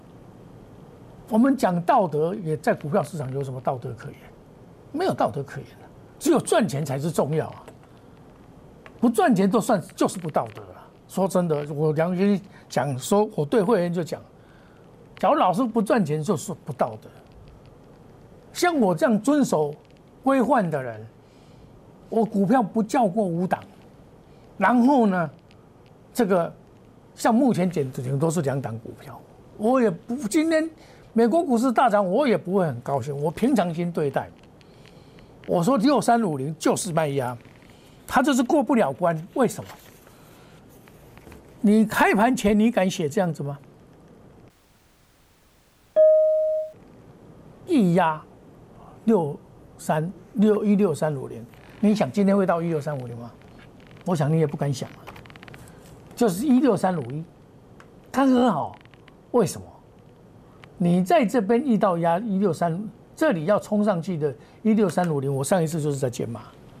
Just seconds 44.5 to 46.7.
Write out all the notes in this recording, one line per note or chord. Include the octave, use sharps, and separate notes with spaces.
D#5